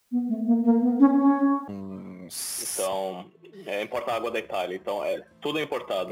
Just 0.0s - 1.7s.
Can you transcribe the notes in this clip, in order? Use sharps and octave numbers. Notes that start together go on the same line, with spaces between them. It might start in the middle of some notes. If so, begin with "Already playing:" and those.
B3
A3
A#3
A#3
B3
C#4
C#4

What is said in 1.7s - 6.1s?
Nossa. Então, é, importa água da Itália. Então, é, tudo é importado.